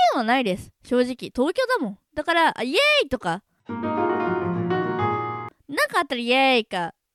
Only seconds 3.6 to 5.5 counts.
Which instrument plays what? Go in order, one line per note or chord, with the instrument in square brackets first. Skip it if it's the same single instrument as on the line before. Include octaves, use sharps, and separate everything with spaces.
[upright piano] A#3
[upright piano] A#3 [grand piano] D#4
[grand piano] F4 [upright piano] G#4
[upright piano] A#3 [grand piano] F#4
[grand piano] F4
[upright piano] F#3
F3
A#2
[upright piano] D#3 [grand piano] F#4
[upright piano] A#3
[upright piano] A#2 [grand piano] G#4